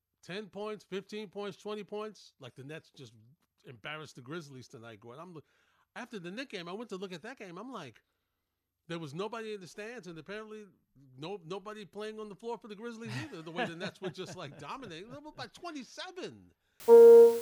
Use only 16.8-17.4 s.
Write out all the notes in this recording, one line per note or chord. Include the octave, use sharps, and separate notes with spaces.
A#3